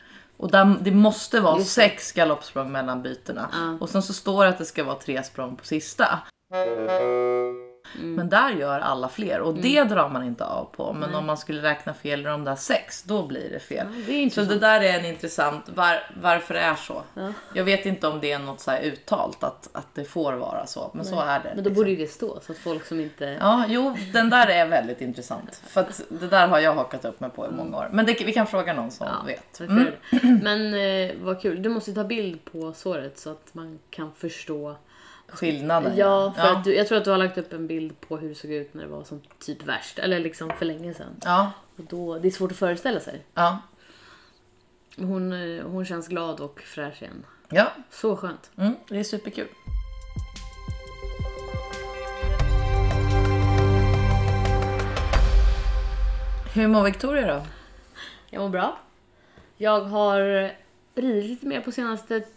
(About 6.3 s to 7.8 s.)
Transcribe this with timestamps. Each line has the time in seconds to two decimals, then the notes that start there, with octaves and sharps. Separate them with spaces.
6.53 F#3
6.64 A#2
6.75 A2
6.87 F#3
6.98 B2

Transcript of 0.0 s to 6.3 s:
Och där, det måste vara Just sex galoppsprång mellan bytena. Ja. Och sen så står det att det ska vara tre språng på sista.